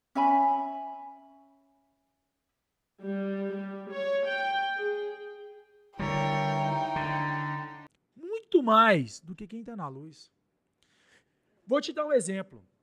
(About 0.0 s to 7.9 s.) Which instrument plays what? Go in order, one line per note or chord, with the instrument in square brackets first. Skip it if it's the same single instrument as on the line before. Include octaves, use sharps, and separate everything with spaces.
[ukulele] C#4 E5 G#5 B5
[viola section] G3
G3
C#5
G5
G#4
[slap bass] D3 G3 [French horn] E4 [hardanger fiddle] A#4 C#5 [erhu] G5
[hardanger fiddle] D#4
[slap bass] D3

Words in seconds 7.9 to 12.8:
muito mais do que quem está na luz. Vou te dar um exemplo.